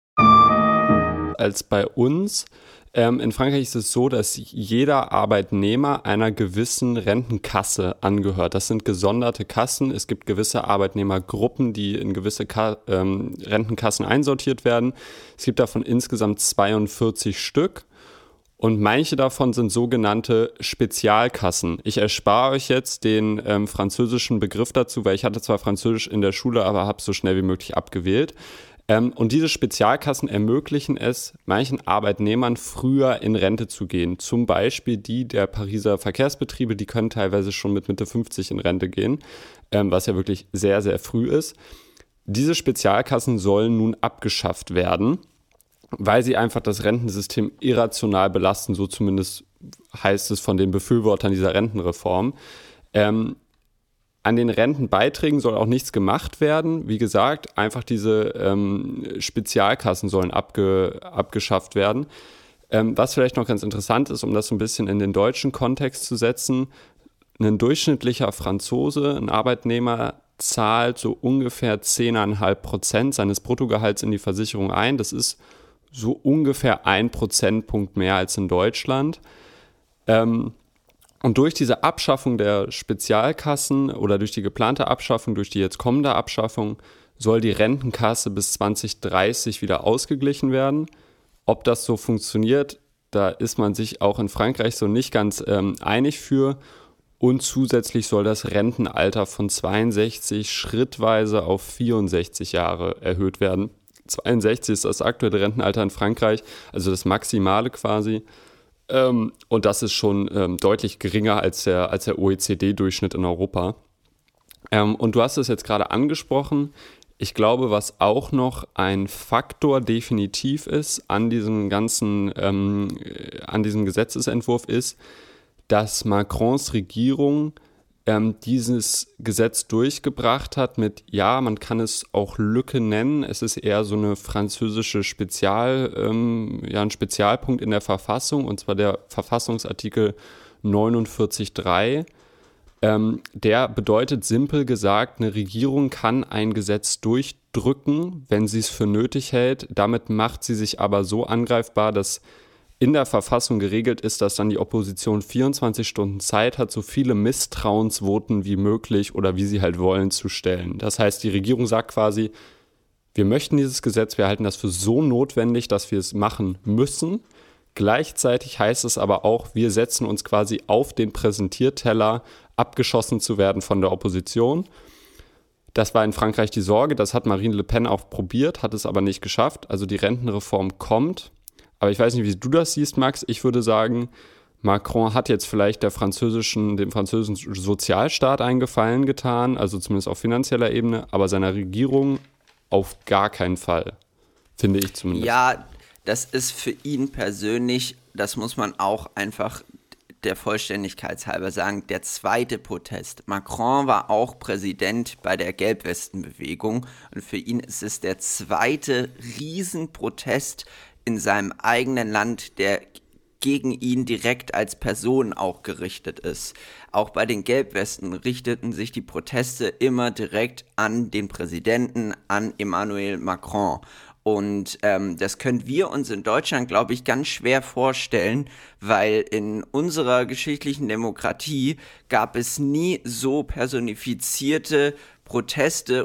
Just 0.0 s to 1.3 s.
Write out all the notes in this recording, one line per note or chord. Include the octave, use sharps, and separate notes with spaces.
A1 D#2 A2 D6
D#5
E2 D#3